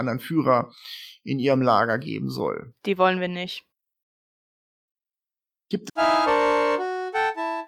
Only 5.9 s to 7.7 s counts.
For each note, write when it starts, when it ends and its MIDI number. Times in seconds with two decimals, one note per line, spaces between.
5.98 6.25 63
5.98 6.25 64
5.98 6.25 76
5.98 6.25 77
5.98 6.25 80
5.98 6.25 89
6.27 6.75 62
6.27 6.75 70
6.27 6.75 72
6.27 6.75 74
6.27 6.75 81
6.27 6.75 85
6.78 7.08 66
7.14 7.29 69
7.14 7.29 78
7.14 7.29 79
7.14 7.29 81
7.37 7.60 64
7.37 7.60 81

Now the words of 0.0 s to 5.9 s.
anderen Führer in ihrem Lager geben soll. Die wollen wir nicht. Gibt